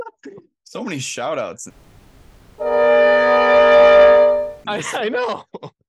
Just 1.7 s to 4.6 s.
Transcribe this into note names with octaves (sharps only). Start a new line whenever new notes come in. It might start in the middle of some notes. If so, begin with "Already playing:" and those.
B3 G#4 A#4 D5